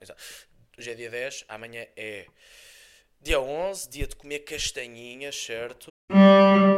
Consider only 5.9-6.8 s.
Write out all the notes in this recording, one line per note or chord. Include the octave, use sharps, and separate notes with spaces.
G3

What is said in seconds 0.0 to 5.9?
Exato. Hoje é dia 10, amanhã é Dia 11, dia de comer castanhinhas, certo?